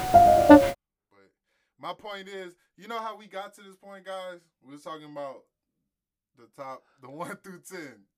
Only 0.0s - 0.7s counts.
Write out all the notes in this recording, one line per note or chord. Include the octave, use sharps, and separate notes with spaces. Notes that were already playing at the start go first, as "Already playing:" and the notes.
Already playing: F#5
F5
D#5
D5
D4 C#5